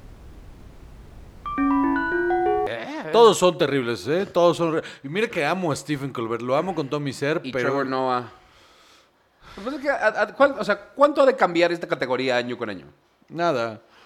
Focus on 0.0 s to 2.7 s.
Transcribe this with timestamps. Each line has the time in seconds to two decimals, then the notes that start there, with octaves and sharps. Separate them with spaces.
1.46 D6
1.58 C#4
1.71 B5
1.84 E4
1.96 F#6
2.12 F4
2.30 F#5
2.46 G#4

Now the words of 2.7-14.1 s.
eh, Todos son terribles, ¿eh? Todos son... Y mira que amo a Stephen Colbert, lo amo con todo mi ser, y pero... Trevor Noah. Pues es que, a- a- ¿cuál- o sea, ¿cuánto ha de cambiar esta categoría año con año? Nada.